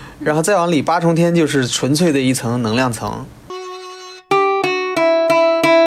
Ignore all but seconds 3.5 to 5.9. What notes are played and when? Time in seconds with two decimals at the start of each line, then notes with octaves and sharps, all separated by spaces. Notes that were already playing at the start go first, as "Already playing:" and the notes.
Already playing: F#4
4.31 G4
4.64 F#4
4.96 E4
5.30 E4
5.63 E4